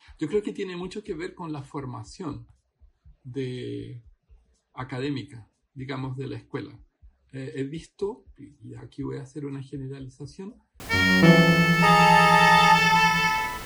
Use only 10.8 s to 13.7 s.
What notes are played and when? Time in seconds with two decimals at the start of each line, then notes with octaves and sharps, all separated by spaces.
10.90 F#2 A#4
11.23 E3 F3 A4
11.82 G#4 D#5 A5 A#5
12.94 B5